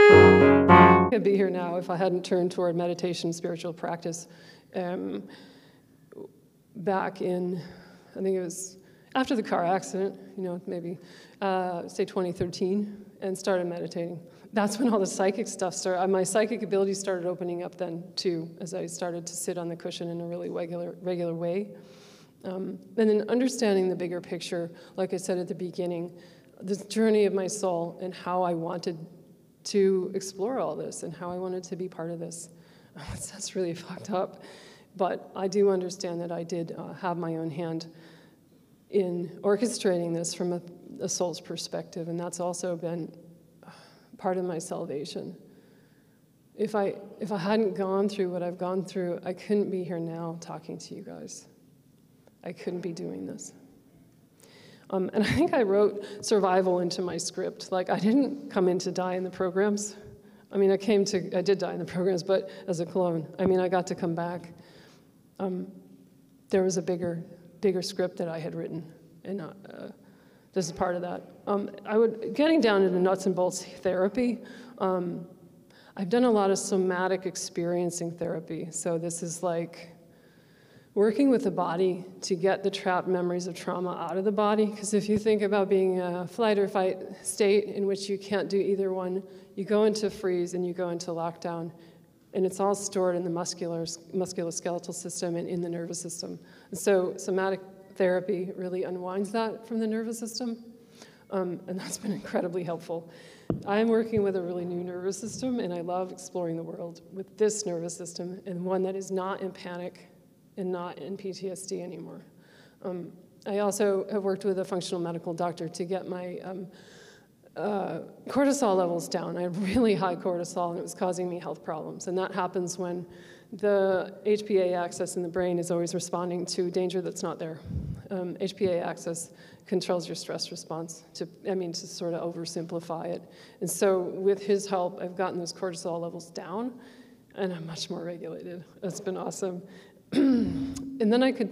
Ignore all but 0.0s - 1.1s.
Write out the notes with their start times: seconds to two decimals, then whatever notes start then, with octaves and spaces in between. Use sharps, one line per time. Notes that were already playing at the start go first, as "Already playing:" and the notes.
Already playing: G#4
0.09 F#2 D#3 F#3
0.39 F#2 C#3 G#3
0.68 F#2 F3 G#3 F#4